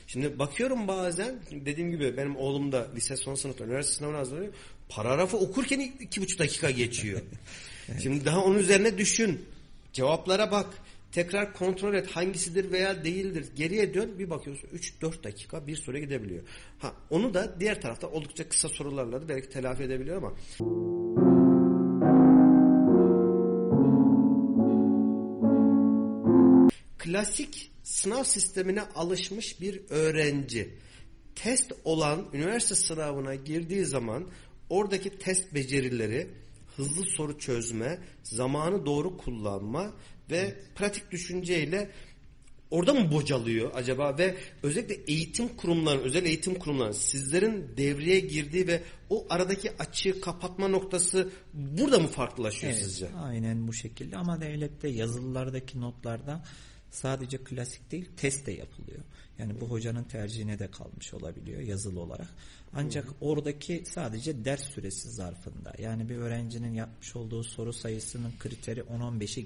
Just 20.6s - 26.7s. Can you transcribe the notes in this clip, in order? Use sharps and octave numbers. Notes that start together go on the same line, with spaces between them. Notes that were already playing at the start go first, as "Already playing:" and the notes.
Already playing: A2 F3 A3
C3 F#3 C4 F4
D#3 F#3 C4 D#4 F#4
F#3 A#3 F4
C#3 A3 C4
A2 A3 C#4 F#4
A2 A3 C#4
A2 F3 C4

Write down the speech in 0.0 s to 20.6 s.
Şimdi bakıyorum bazen dediğim gibi benim oğlum da lise son sınıfta üniversite sınavına hazırlanıyor. Paragrafı okurken iki buçuk dakika geçiyor. evet. Şimdi daha onun üzerine düşün. Cevaplara bak. Tekrar kontrol et hangisidir veya değildir. Geriye dön bir bakıyorsun 3-4 dakika bir soru gidebiliyor. Ha onu da diğer tarafta oldukça kısa sorularla da belki telafi edebiliyor ama